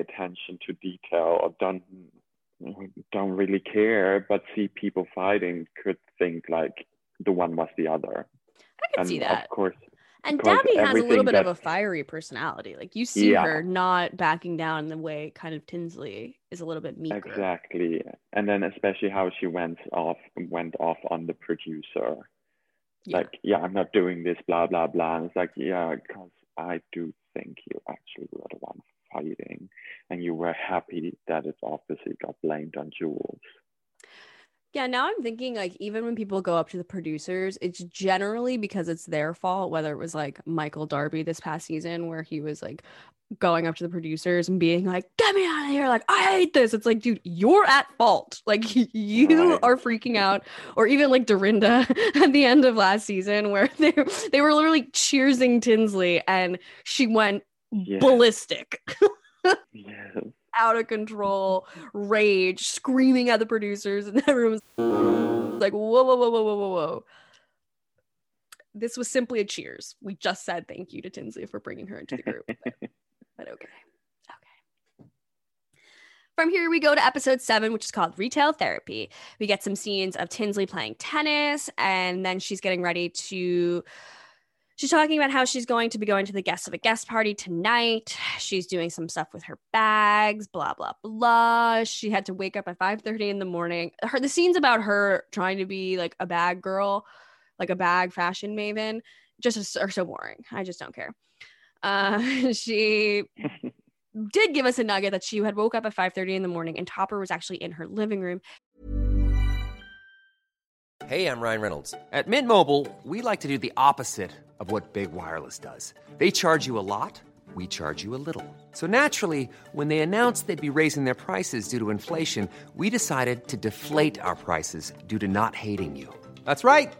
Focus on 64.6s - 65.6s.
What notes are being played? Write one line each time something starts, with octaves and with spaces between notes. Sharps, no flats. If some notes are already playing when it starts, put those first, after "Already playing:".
A#2
G#2
A#2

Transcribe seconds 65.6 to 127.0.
like, whoa, whoa, whoa, whoa, whoa, whoa, whoa. This was simply a cheers. We just said thank you to Tinsley for bringing her into the group. but okay. Okay. From here, we go to episode seven, which is called Retail Therapy. We get some scenes of Tinsley playing tennis, and then she's getting ready to. She's talking about how she's going to be going to the guest of a guest party tonight. She's doing some stuff with her bags, blah blah blah. She had to wake up at 5:30 in the morning. Her the scenes about her trying to be like a bag girl, like a bag fashion maven, just are so boring. I just don't care. Uh, she did give us a nugget that she had woke up at 5:30 in the morning and Topper was actually in her living room. Hey, I'm Ryan Reynolds. At Mint Mobile, we like to do the opposite of what Big Wireless does. They charge you a lot, we charge you a little. So naturally, when they announced they'd be raising their prices due to inflation, we decided to deflate our prices due to not hating you. That's right.